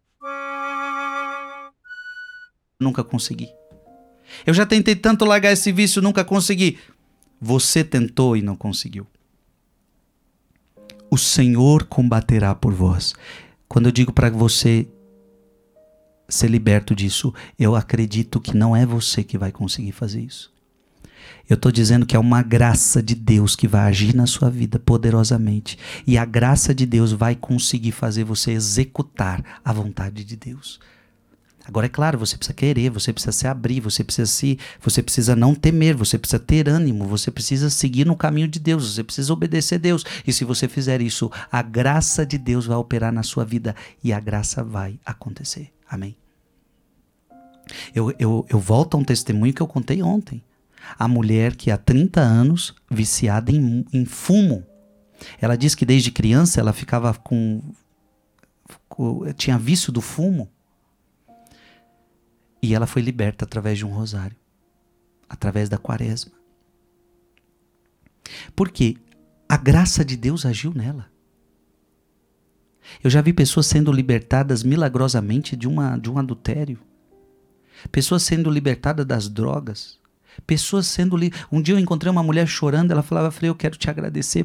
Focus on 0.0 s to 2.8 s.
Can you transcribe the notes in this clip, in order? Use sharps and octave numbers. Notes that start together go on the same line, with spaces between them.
C#4 D6
F#6